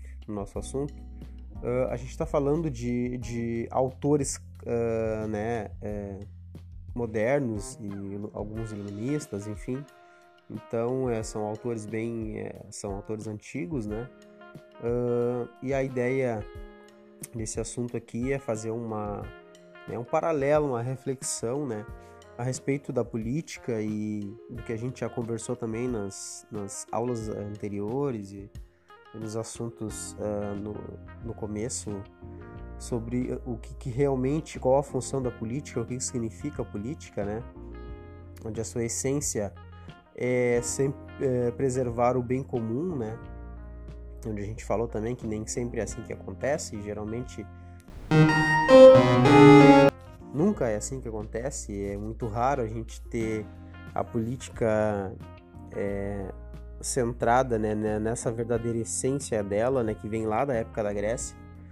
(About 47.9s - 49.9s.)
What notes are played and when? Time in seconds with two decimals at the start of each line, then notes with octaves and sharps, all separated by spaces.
48.11 D#3
48.29 A#5
48.69 C4 C5
48.95 B2
49.25 D3 G#4
49.61 C#4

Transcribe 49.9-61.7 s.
nunca é assim que acontece, é muito raro a gente ter a política é, centrada né, né, nessa verdadeira essência dela, né, que vem lá da época da Grécia.